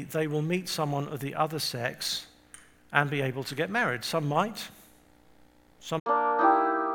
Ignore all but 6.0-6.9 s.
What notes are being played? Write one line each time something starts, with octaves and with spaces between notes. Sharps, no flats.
A#3 D4
D#4 E4 G4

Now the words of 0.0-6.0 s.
they will meet someone of the other sex and be able to get married. Some might, some